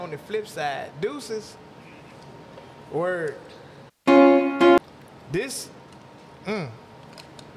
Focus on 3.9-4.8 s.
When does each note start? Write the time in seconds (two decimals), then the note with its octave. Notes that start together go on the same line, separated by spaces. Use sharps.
4.07 C#4 F4
4.61 C#4 F4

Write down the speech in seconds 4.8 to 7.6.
This. Mm.